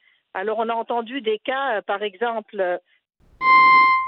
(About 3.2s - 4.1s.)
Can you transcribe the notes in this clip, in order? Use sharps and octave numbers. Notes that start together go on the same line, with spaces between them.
C6